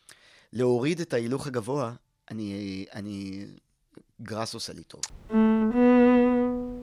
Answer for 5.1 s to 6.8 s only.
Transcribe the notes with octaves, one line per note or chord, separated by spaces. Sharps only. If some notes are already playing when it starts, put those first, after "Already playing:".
A3
B3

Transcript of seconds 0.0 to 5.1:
להוריד את ההילוך הגבוה, אני, אני, גראס עושה לי טוב.